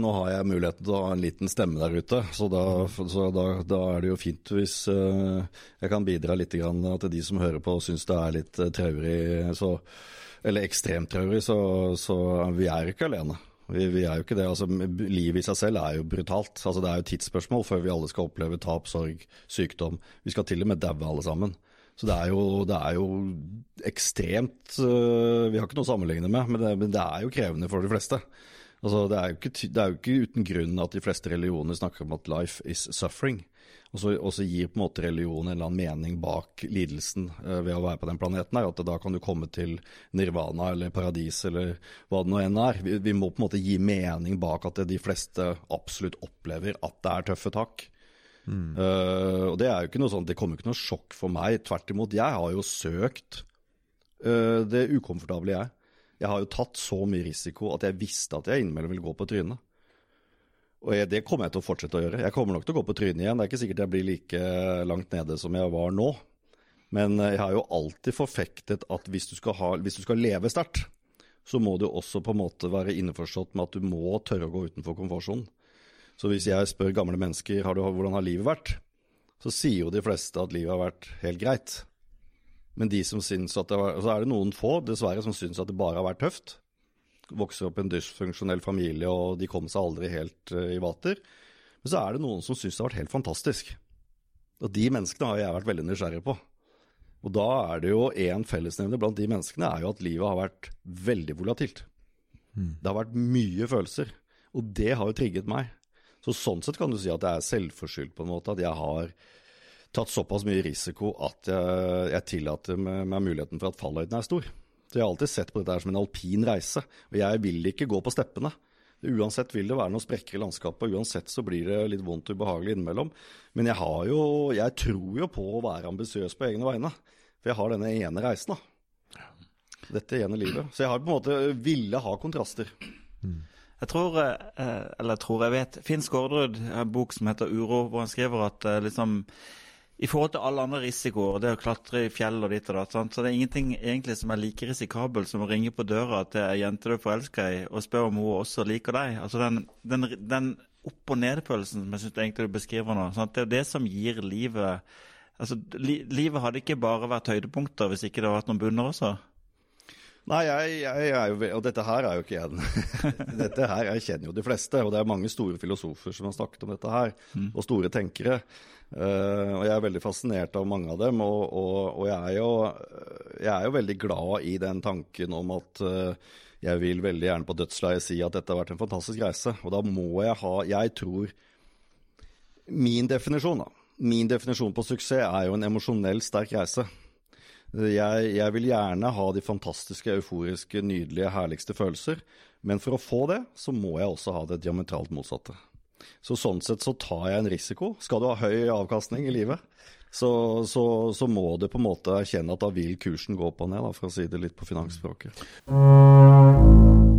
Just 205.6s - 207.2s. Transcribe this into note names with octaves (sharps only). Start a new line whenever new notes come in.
C#3
A1